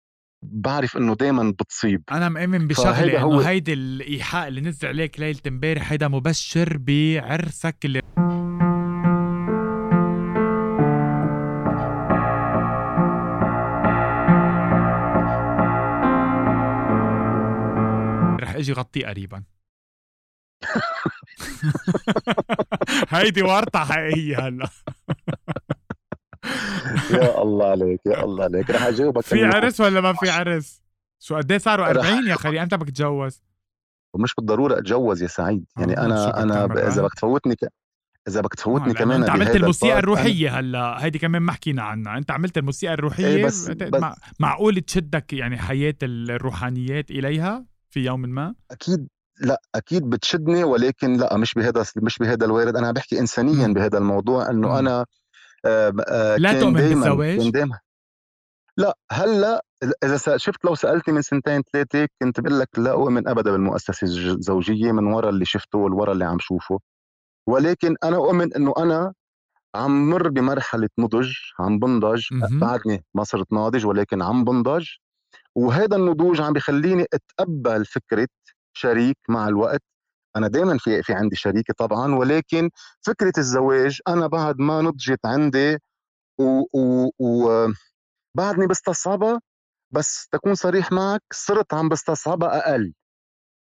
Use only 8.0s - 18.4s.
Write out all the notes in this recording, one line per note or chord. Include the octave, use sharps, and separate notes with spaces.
F3
F3
F3
A3
F3
A3
D3
D3
A#1
A#1
A#1
F3
A#1
A#1
F3
A#1
A#1
A#1
C4
A#1
A2
A2
A2
F3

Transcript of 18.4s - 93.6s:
رح إجي غطيه قريبا. هيدي ورطه حقيقية هلا. يا الله عليك يا الله عليك. رح أجاوبك في عرس ولا ما في عرس؟ شو قد إيه صاروا 40 يا خلي؟ أنت بدك تتجوز ومش بالضرورة أتجوز يا سعيد. يعني آه أنا أنا إذا بدك تفوتني ك... إذا بدك تفوتني آه كمان أنت عملت الموسيقى الروحية هلا. هيدي كمان ما حكينا عنها. أنت عملت الموسيقى الروحية؟ إيه بس, بس معقول تشدك يعني حياة الروحانيات إليها في يوم ما؟ أكيد لا أكيد بتشدني ولكن لا مش بهذا مش بهذا الوارد. أنا بحكي انسانيا بهذا الموضوع إنه أنا آه آه لا تؤمن بالزواج؟ لا هلأ اذا شفت لو سألتني من سنتين ثلاثة كنت بقول لك لا أؤمن ابدا بالمؤسسة الزوجية من وراء اللي شفته والورا اللي عم شوفه. ولكن أنا أؤمن إنه أنا عم مر بمرحلة نضج عم بنضج بعدني ما صرت ناضج ولكن عم بنضج. وهذا النضوج عم بخليني أتقبل فكرة شريك مع الوقت. أنا دائما في في عندي شريكة طبعا ولكن فكرة الزواج أنا بعد ما نضجت عندي و, و, و بعدني بستصعبها بس تكون صريح معك صرت عم بستصعبها أقل.